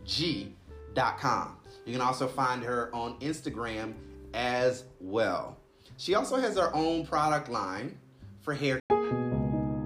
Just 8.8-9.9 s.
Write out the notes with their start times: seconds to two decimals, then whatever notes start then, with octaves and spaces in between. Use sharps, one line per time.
8.90 A#3 G#4 G#5
9.11 B2
9.31 C#2
9.53 D#4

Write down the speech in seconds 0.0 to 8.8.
G.com. You can also find her on Instagram as well. She also has her own product line for hair